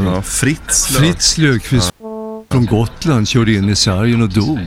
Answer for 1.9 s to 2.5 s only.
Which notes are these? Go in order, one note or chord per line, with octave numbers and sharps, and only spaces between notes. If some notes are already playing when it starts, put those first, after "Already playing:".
A3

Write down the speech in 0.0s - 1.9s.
Och Ja, Fritz Löv- Fritz Löfqvist Ja.